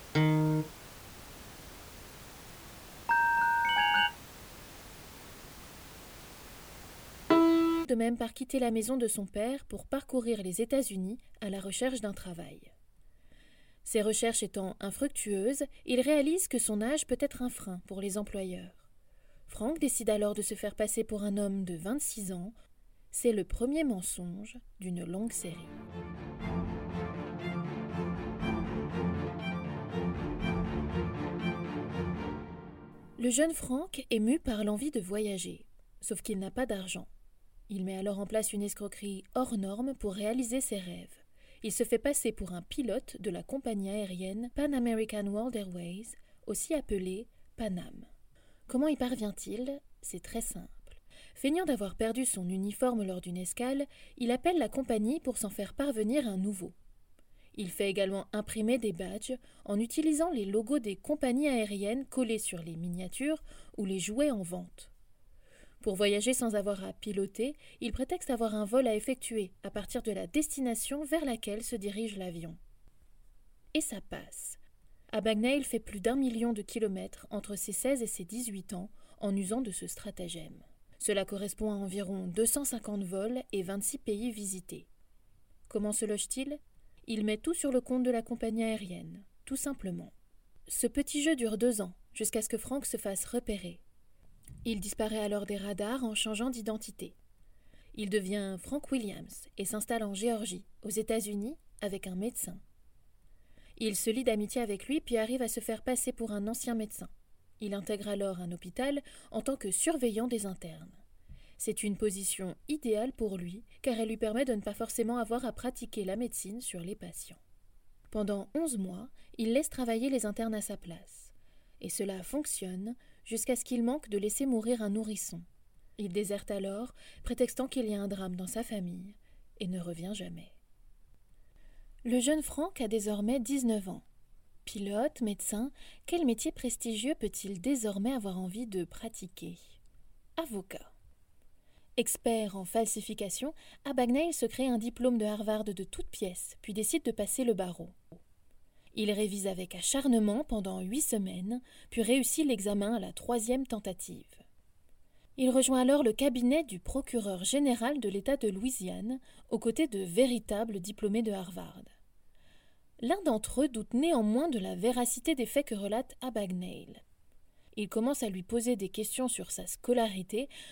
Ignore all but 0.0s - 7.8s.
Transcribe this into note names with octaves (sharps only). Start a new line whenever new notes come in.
D#3
A#5 G6
A#5 F#6
C#7 F#7
G#5 G#6 F7
F#6 G6 F7 F#7
E4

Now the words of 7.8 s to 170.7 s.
de même par quitter la maison de son père pour parcourir les États-Unis à la recherche d'un travail. Ses recherches étant infructueuses, il réalise que son âge peut être un frein pour les employeurs. Frank décide alors de se faire passer pour un homme de 26 ans. C'est le premier mensonge d'une longue série. Le jeune Frank est mu par l'envie de voyager, sauf qu'il n'a pas d'argent. Il met alors en place une escroquerie hors norme pour réaliser ses rêves. Il se fait passer pour un pilote de la compagnie aérienne Pan American World Airways, aussi appelée Panam. Comment y parvient-il? C'est très simple. Feignant d'avoir perdu son uniforme lors d'une escale, il appelle la compagnie pour s'en faire parvenir un nouveau. Il fait également imprimer des badges en utilisant les logos des compagnies aériennes collés sur les miniatures ou les jouets en vente. Pour voyager sans avoir à piloter, il prétexte avoir un vol à effectuer à partir de la destination vers laquelle se dirige l'avion. Et ça passe. Abagnale fait plus d'un million de kilomètres entre ses 16 et ses 18 ans en usant de ce stratagème. Cela correspond à environ 250 vols et 26 pays visités. Comment se loge-t-il? Il met tout sur le compte de la compagnie aérienne, tout simplement. Ce petit jeu dure deux ans, jusqu'à ce que Frank se fasse repérer. Il disparaît alors des radars en changeant d'identité. Il devient Frank Williams et s'installe en Géorgie, aux États-Unis, avec un médecin. Il se lie d'amitié avec lui puis arrive à se faire passer pour un ancien médecin. Il intègre alors un hôpital en tant que surveillant des internes. C'est une position idéale pour lui car elle lui permet de ne pas forcément avoir à pratiquer la médecine sur les patients. Pendant onze mois, il laisse travailler les internes à sa place. Et cela fonctionne jusqu'à ce qu'il manque de laisser mourir un nourrisson. Il déserte alors, prétextant qu'il y a un drame dans sa famille, et ne revient jamais. Le jeune Franck a désormais 19 ans. Pilote, médecin, quel métier prestigieux peut-il désormais avoir envie de pratiquer? Avocat. Expert en falsification, Abagnale se crée un diplôme de Harvard de toutes pièces, puis décide de passer le barreau. Il révise avec acharnement pendant huit semaines, puis réussit l'examen à la troisième tentative. Il rejoint alors le cabinet du procureur général de l'État de Louisiane, aux côtés de véritables diplômés de Harvard. L'un d'entre eux doute néanmoins de la véracité des faits que relate Abagnale. Il commence à lui poser des questions sur sa scolarité,